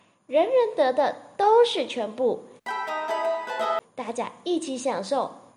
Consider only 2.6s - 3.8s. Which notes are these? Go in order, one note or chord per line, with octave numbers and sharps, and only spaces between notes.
A4 G5 B5
D#4 A#5 D#6
E4 A4 D#5 B5
B5
B4 C5 A5
G#4 A4 D#5 E5